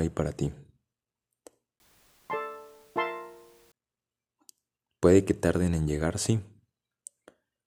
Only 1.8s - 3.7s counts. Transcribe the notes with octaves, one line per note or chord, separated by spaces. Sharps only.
A4 D5 A5 C6
F4 A#4 E5 A5 C6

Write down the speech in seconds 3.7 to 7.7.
Puede que tarden en llegar, sí,